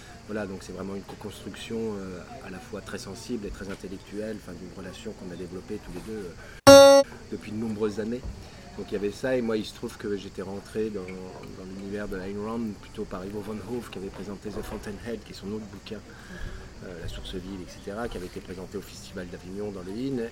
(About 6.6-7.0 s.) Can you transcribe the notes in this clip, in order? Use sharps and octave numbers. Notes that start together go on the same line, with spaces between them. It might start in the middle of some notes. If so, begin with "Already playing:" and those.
C#4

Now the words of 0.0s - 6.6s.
Voilà, donc c'est vraiment une co-construction euh, à la fois très sensible et très intellectuelle, d'une relation qu'on a développée tous les deux euh,